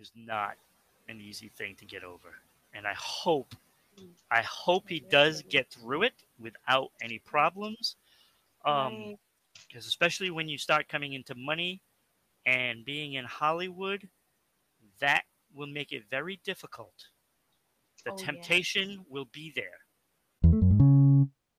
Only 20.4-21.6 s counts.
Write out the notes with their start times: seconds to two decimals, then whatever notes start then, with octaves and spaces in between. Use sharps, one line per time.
20.44 E2
20.53 A3
20.62 F#2
20.71 G#2
20.80 C#3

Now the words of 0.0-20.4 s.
is not an easy thing to get over, and I hope, I hope he does get through it without any problems. Um, because especially when you start coming into money and being in Hollywood, that will make it very difficult. The Oh, temptation will be there.